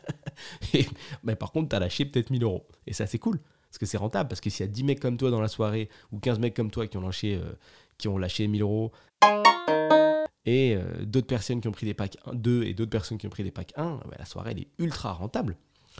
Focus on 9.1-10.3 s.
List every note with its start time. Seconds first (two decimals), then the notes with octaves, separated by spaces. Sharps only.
9.22 G#3 G#5 C6
9.45 F4 A#5 C#6
9.68 D#3
9.90 D#4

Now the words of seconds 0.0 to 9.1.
mais par contre, tu as lâché peut-être 1000 euros. Et ça, c'est cool. Parce que c'est rentable. Parce que s'il y a 10 mecs comme toi dans la soirée, ou 15 mecs comme toi qui ont lâché, euh, qui ont lâché 1000 euros,